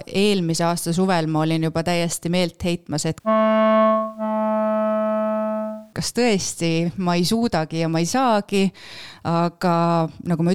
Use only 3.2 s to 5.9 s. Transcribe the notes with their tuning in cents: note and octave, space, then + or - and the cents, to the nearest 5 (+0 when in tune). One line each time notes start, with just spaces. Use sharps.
A3 -10
A3 -30